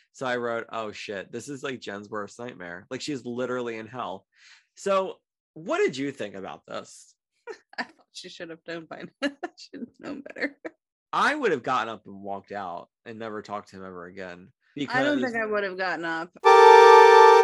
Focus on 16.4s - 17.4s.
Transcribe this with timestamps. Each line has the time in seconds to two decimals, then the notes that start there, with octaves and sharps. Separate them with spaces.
16.45 G4 A4 A#4 A5 D6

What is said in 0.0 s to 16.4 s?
So I wrote, oh shit, this is like Jen's worst nightmare. Like she's literally in hell. So what did you think about this? I thought she should have known by now. should have known better. I would have gotten up and walked out and never talked to him ever again. Because I don't think I would have gotten up.